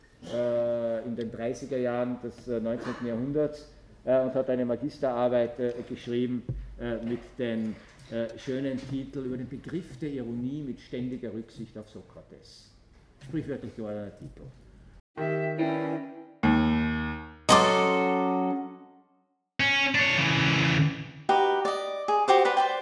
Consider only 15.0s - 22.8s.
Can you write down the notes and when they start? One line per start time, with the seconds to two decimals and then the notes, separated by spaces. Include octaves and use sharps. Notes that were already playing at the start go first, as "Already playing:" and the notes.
15.17 D#3 G4 E5
15.58 C#4 E4 B4 D5 G5
16.43 D#2
17.49 F#3 C#4 A4 D#5 C6 D6
19.60 C#4
19.95 D4 C#5
20.17 C#3 E3
21.29 D#4 F#4 G4 B4
21.65 D5 D#5
22.08 G#4
22.28 F#4 G4 C5 D6
22.45 B4 C5 D5 F#5
22.57 C5 D5 G5